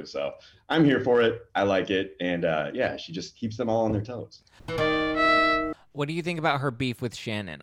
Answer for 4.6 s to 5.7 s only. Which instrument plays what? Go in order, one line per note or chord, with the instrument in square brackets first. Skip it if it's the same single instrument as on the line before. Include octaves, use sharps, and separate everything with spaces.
[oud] E3
[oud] D#3 [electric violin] D5
[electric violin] E5